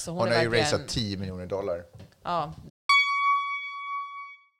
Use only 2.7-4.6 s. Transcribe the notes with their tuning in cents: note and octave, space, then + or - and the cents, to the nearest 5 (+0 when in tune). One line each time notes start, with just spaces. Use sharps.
C#6 +30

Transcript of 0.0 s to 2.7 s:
Så hon, Hon har ju raisat 10 miljoner dollar Ja,